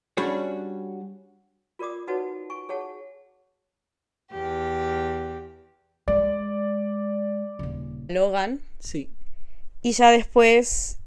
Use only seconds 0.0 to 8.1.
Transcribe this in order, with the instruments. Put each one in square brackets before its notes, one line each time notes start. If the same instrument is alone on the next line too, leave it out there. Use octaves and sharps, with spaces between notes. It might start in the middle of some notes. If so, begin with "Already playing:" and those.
[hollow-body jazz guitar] G3 C#4 D4 F#4 G#4 C#5
[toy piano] F4 A#4 D5 D6 D#6
D#4 F#4 B4 C#5 F#5 A5
G#5 C#6
G#4 C#5 F#5 A5
[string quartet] E2 G4
[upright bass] G#3 [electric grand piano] D5
[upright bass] D#1 C#3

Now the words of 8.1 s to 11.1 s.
Logan. Sí, Y ya después